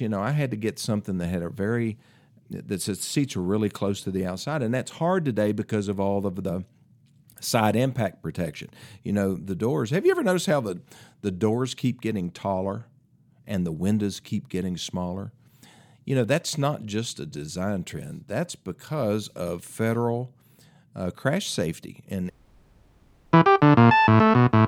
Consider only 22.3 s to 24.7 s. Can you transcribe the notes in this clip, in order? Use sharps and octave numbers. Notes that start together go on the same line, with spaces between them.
E3
G4
D3
A#2
A5
A2
A3
B2
A2